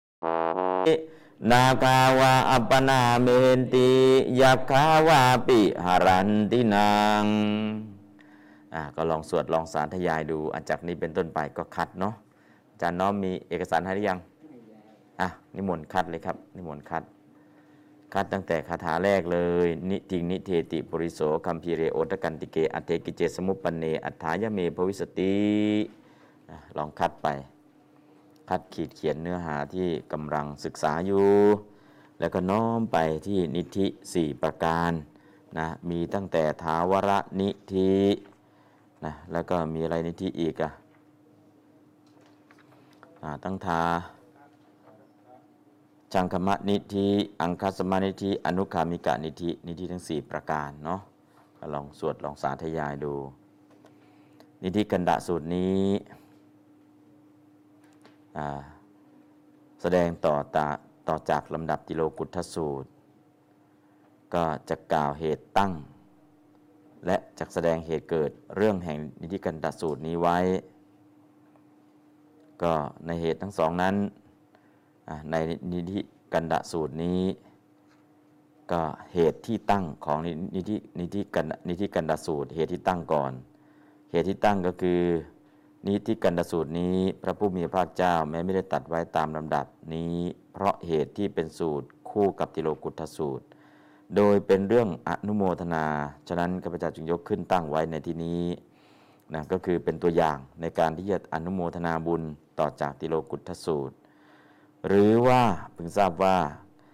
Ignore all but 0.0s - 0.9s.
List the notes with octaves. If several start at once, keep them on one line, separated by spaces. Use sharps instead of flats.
E2
F#2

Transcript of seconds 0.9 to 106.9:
นาคาวาอัปนาเมนติยักขาวาปิหารันตินางอ่าก็ลองสวดลองสาธยายดูอันจากนี้เป็นต้นไปก็คัดเนาะอาจารย์น้อมมีเอกสารให้หรือยังอะนิมนต์คัดเลยครับ นิมนต์คัดคัดตั้งแต่คาถาแรกเลย นิธิงนิเธติปุริโสคัมภีเรโอทกันติเกอัตเถ กิจเจสมุปปันเน อัตถายะ เมภวิสสติลองคัดไปคัดขีดเขียนเนื้อหาที่กำลังศึกษาอยู่แล้วก็น้อมไปที่นิธิสี่ประการนะมีตั้งแต่ ถาวรนิธินะแล้วก็มีอะไรนิธิอีกอะอะตั้งทาชังคมะนิธิ อังคัสมานิธิอนุคามิกะนิธินิธิทั้ง 4 ประการเนาะ ลองสวดลองสาธยายดูนิธิกันดะสูตรนี้แสดงต่อตาต่อจากลำดับติโลกุทธสูตรก็จะกล่าวเหตุตั้งและจะแสดงเหตุเกิดเรื่องแห่งนิธิกันดะสูตรนี้ไว้ก็ในเหตุทั้งสองนั้นในนิธิกันดะสูตรนี้ก็เหตุที่ตั้งของนินิธินิธิกันนิธิกันดะสูตร เหตุที่ตั้งก่อนเหตุที่ตั้งก็คือนิธิกันดะสูตรนี้ พระผู้มีพระเจ้าแม้ไม่ได้ตัดไว้ตามลำดับนี้เพราะเหตุที่เป็นสูตรคู่กับติโลกุทสูตรโดยเป็นเรื่องอนุโมทนาฉะนั้นข้าพเจ้าจึงยกขึ้นตั้งไว้ในที่นี้นะก็คือเป็นตัวอย่างในการที่จะอนุโมทนาบุญต่อจากติโลกุทสูตรหรือว่าเพิ่งทราบว่า